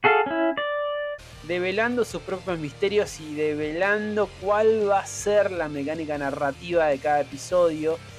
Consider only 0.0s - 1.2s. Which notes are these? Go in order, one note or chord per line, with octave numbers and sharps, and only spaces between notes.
F#4 G#4 A4 F5
C#4 E4
D5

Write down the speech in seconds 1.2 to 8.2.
develando sus propios misterios y develando cuál va a ser la mecánica narrativa de cada episodio